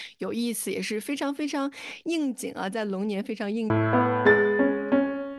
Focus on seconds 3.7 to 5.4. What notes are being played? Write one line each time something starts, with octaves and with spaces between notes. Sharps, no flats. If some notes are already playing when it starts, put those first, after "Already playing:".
Already playing: A2 E4
B3
G#3 A6
C#4
C#4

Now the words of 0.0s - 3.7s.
有意思，也是非常非常应景啊，在龙年非常应。